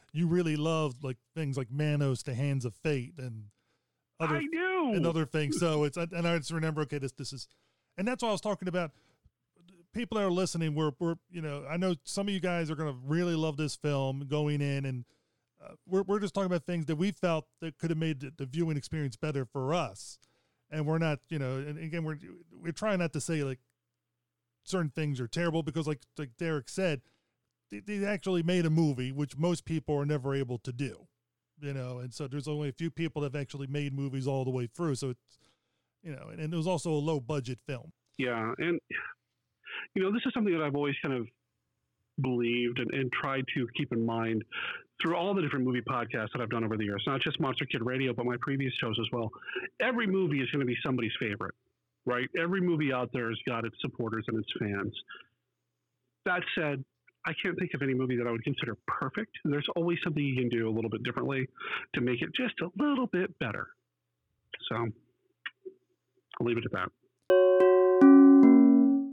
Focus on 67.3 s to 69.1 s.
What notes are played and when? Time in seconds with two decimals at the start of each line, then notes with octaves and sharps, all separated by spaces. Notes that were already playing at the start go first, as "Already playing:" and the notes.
Already playing: F#4 C#5
67.60 F#4
68.01 C#4
68.43 A#3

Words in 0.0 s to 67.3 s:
you really loved like things like Manos The Hands of Fate and other I do. and other things. So it's and I just remember okay, this this is, and that's what I was talking about. People that are listening, we're we're you know I know some of you guys are going to really love this film going in, and we're we're just talking about things that we felt that could have made the, the viewing experience better for us, and we're not you know and again we're we're trying not to say like certain things are terrible because like like Derek said, they, they actually made a movie which most people are never able to do, you know, and so there's only a few people that have actually made movies all the way through. So it's you know, and, and it was also a low budget film. Yeah, and you know, this is something that I've always kind of believed and, and tried to keep in mind through all the different movie podcasts that I've done over the years, not just Monster Kid Radio, but my previous shows as well. Every movie is going to be somebody's favorite, right? Every movie out there has got its supporters and its fans. That said, I can't think of any movie that I would consider perfect. There's always something you can do a little bit differently to make it just a little bit better. So I'll leave it at that.